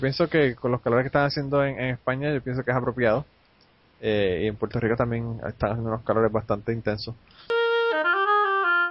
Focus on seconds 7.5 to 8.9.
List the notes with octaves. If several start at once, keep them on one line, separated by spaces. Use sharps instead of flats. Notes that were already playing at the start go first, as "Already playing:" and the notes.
Already playing: A#4
D#4
F4
G4
G#4
G4
F4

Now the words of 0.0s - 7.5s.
pienso que con los calores que están haciendo en, España, yo pienso que es apropiado. Eh, y en Puerto Rico también están haciendo unos calores bastante intensos.